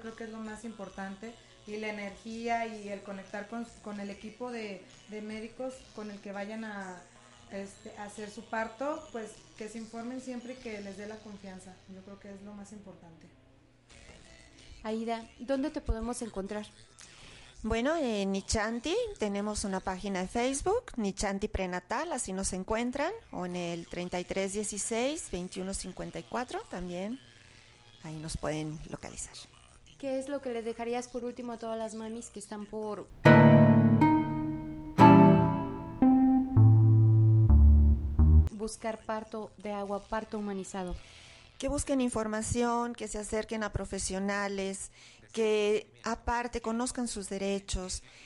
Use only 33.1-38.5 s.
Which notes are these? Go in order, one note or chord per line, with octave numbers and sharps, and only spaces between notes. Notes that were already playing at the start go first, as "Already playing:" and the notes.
A2 D3 A#3 E4 B4 D#5
D#4
E2 A#2 G3 C#4 E4 A5
C4
A2
D2
D#2